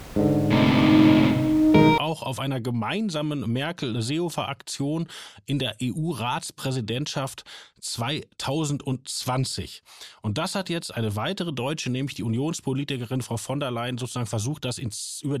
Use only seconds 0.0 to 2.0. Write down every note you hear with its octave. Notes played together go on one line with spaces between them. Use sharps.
G#2 D3
A2 C3 D#4
B1 D#3 G#3 A#4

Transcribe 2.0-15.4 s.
auch auf einer gemeinsamen Merkel-Seehofer-Aktion in der EU-Ratspräsidentschaft 2020. Und das hat jetzt eine weitere Deutsche, nämlich die Unionspolitikerin Frau von der Leyen, sozusagen versucht, das ins, über